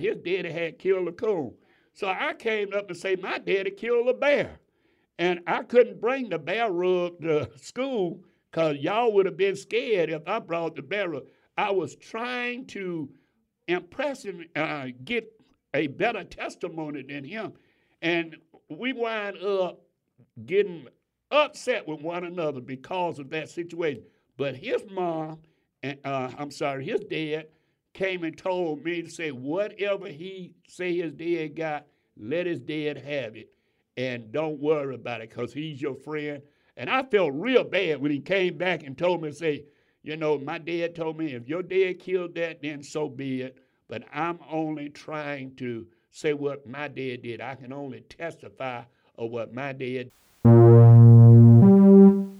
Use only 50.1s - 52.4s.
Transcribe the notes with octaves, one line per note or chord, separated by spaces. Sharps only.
A#2
G3